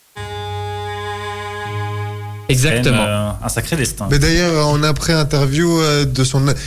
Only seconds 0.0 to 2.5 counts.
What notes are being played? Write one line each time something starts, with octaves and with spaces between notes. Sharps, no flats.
C2 G2 G#3
G#2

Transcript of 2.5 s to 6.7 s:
Exactement. même, euh, un sacré destin. Mais d'ailleurs, en après-interview de son,